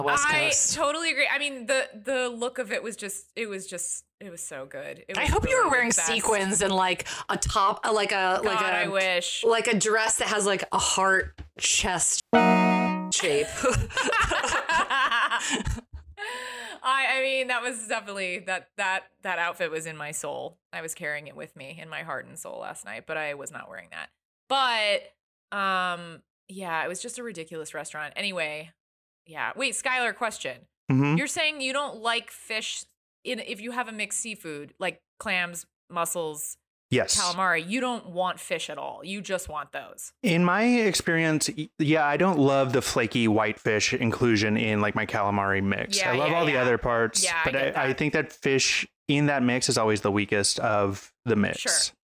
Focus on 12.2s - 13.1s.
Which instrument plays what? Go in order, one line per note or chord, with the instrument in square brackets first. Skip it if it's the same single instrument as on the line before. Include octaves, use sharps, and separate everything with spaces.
[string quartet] F#3 D#4 [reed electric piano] A#3 E5 F#5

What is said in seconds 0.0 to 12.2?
the West I Coast. I totally agree. I mean, the the look of it was just, it was just, it was so good. It I was hope you were wearing sequins and like a top, uh, like a like a I wish. like a dress that has like a heart chest